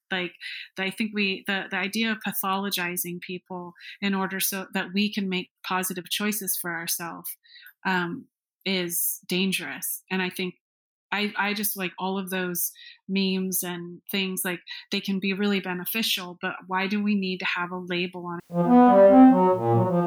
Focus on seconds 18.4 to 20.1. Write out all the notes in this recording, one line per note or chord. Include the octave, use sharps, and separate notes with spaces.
F3
B3
G3
C4
F#3
A#2
F#3
F3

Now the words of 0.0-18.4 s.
Like I think we the, the idea of pathologizing people in order so that we can make positive choices for ourselves um, is dangerous. And I think I, I just like all of those memes and things like they can be really beneficial, but why do we need to have a label on